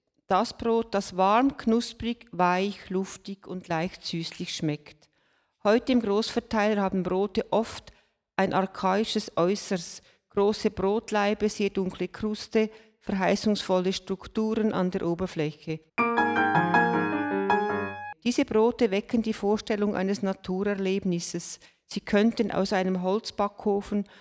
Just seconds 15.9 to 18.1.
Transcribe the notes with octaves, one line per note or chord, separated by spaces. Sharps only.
A#3 D6 D7
G#2 G#5 G#6
G#2 G5 G6
F3 G#5 G#6
A#3 G#5 G#6
G#2
D4
G3
G#3 G#5 G#6
G2